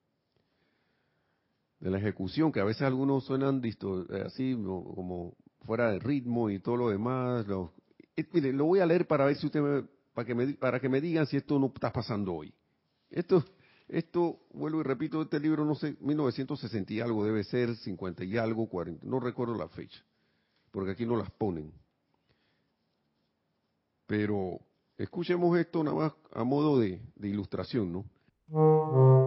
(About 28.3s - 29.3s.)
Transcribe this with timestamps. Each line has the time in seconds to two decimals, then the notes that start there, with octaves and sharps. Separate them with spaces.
28.51 D#3
28.88 C3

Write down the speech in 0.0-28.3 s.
de la ejecución, que a veces algunos suenan eh, así como fuera de ritmo y todo lo demás. Lo, mire, lo voy a leer para ver si usted para que me, para que me digan si esto no está pasando hoy. Esto, esto, vuelvo y repito, este libro, no sé, 1960 y algo, debe ser 50 y algo, 40, no recuerdo la fecha, porque aquí no las ponen. Pero escuchemos esto nada más a modo de, de ilustración, ¿no?